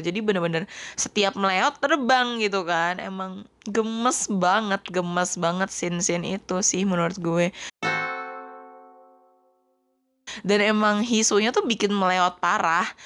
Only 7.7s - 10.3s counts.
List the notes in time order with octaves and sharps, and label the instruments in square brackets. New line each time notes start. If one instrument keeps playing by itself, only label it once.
[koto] C4 F#4 A4